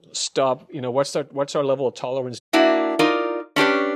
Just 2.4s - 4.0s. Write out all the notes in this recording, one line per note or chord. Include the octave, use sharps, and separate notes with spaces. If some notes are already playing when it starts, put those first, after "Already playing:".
A#3 D4 E4 F#4
D#4 F4 A#4 D5
C#4 D4 G4 B4